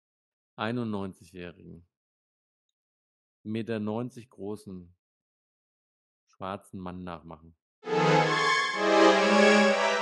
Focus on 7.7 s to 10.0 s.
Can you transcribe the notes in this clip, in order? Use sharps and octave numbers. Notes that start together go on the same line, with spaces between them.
D#3 F3 B3 G#4 A4
C6 C#6 G#6 A6
G3 E4 G#4 C5 D5 D#5
G3 G#3 C#5 G#6 D7 E7
B4 E5 G5 A#5 D6 B6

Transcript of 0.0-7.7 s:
91-jährigen, Meter 90 großen, schwarzen Mann nachmachen?